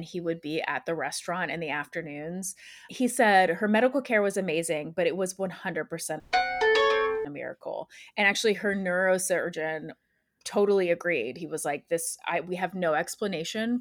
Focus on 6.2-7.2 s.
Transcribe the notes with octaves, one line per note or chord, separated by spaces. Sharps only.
C4 F#5
A4
C#5
C4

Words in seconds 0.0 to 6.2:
he would be at the restaurant in the afternoons. He said her medical care was amazing, but it was 100%